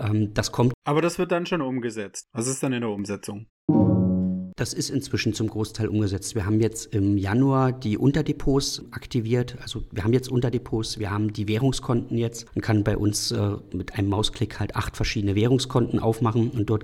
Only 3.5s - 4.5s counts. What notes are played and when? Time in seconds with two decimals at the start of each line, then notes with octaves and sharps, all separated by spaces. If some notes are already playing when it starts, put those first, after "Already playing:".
3.69 D#3
3.74 A2
3.79 F#2